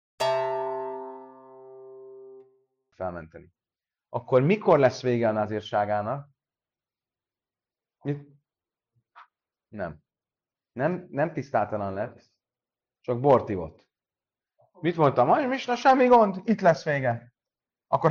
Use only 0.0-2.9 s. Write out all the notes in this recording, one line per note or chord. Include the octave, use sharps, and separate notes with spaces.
C3 E5 A5 A#5